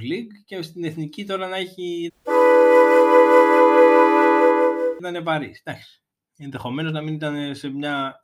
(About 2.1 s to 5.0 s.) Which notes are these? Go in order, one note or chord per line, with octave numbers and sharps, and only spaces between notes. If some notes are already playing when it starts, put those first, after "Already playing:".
D4 E4 G#4 B4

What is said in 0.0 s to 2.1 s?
League και στην εθνική τώρα να, έχει,